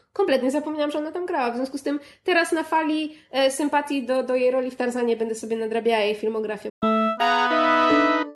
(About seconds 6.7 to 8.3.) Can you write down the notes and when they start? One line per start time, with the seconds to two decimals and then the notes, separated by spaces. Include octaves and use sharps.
6.83 A3 E5
7.20 B3 G#4 F5 F#5 A#5
7.51 D#4 B4 E5
7.89 D4 A4